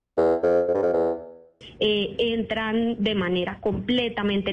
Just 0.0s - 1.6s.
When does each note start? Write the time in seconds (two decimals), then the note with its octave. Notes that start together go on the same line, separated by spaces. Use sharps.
0.17 E2
0.43 F2
0.68 F2
0.74 G2
0.82 F2
0.93 E2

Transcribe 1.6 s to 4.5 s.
eh, entran de manera completamente